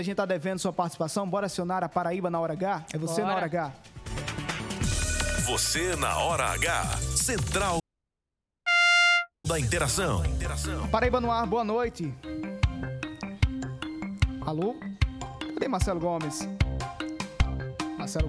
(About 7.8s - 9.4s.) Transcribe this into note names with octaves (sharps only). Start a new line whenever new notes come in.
F5